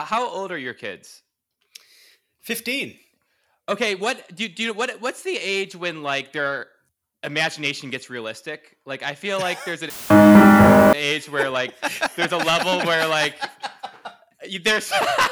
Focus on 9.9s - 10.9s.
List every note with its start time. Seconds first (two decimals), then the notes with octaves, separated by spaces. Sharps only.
10.10 G#2
10.35 G3
10.59 G#1